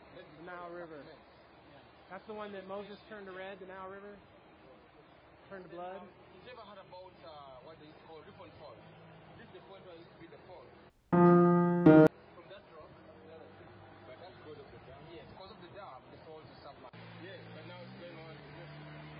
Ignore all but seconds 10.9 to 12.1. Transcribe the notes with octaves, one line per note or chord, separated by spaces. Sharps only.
F3
D#3